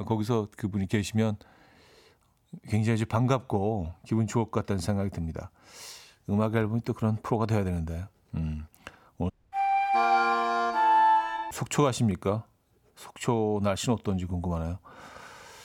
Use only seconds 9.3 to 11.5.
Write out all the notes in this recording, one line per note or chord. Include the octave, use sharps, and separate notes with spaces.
G5
A#3 F4
E4 A5